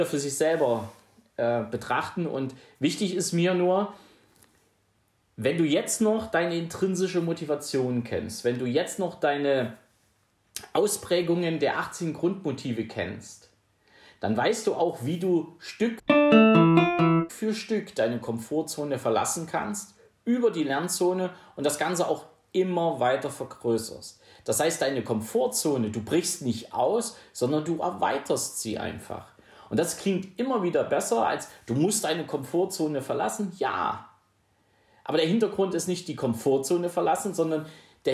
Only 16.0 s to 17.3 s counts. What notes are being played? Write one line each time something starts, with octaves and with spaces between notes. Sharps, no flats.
D4
A3
E3
F4
E3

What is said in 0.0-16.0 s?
für sich selber äh, betrachten. Und wichtig ist mir nur, wenn du jetzt noch deine intrinsische Motivation kennst, wenn du jetzt noch deine Ausprägungen der 18 Grundmotive kennst, dann weißt du auch, wie du Stück